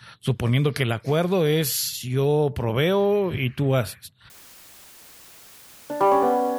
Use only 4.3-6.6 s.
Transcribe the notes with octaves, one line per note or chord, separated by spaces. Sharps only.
D4
G3
C#4
B3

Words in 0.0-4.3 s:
Suponiendo que el acuerdo es yo proveo y tú haces.